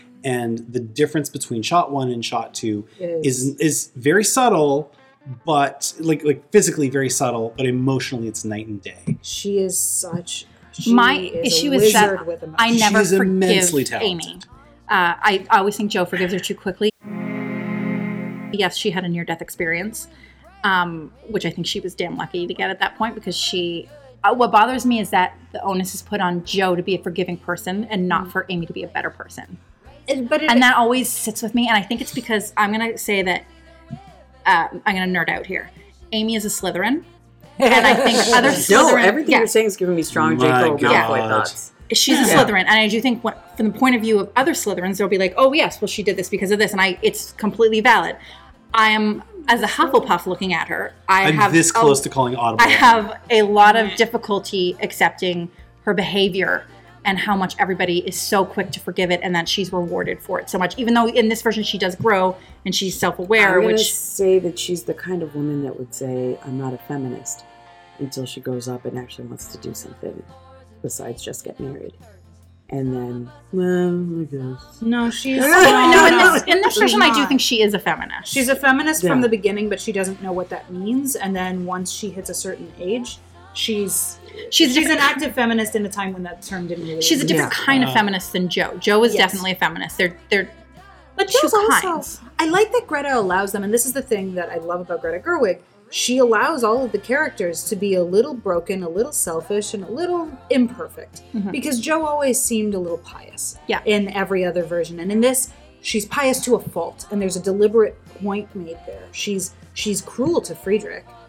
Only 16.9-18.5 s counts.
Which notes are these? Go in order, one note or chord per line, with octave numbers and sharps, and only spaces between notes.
C3 F3 G#3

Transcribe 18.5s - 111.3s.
Yes, she had a near-death experience, um, which I think she was damn lucky to get at that point because she. Uh, what bothers me is that the onus is put on Jo to be a forgiving person and not for Amy to be a better person. It- but it, and that always sits with me. And I think it's because I'm going to say that uh, I'm going to nerd out here. Amy is a Slytherin, and I think other Slytherin. No, everything yeah, you're saying is giving me strong My Jacob God. Malfoy thoughts. she's a Yeah. Slytherin, and I do think what, from the point of view of other Slytherins, they'll be like, "Oh yes, well she did this because of this," and I it's completely valid. I am as a Hufflepuff looking at her. I I'm have this a- close to calling audible. I have a lot of difficulty accepting her behavior and how much everybody is so quick to forgive it and that she's rewarded for it so much. Even though in this version she does grow and she's self-aware, I'm gonna which say that she's the kind of woman that would say, "I'm not a feminist," until she grows up and actually wants to do something besides just get married, and then, well, I guess. no, she's oh, no, in this, in this She's version I do think she is a feminist. She's a feminist Yeah. from the beginning, but she doesn't know what that means. And then once she hits a certain age, she's she's she's an active feminist in a time when that term didn't really. She's a different Yeah. kind of Uh, feminist than Jo. Jo is Yes. definitely a feminist. They're they're but two Jo's also. kinds. I like that Greta allows them, and this is the thing that I love about Greta Gerwig. She allows all of the characters to be a little broken, a little selfish, and a little imperfect. Because Jo always seemed a little pious. Mm-hmm. Yeah. In every other version, and in this, she's pious to a fault, and there's a deliberate point made there. She's she's cruel to Friedrich,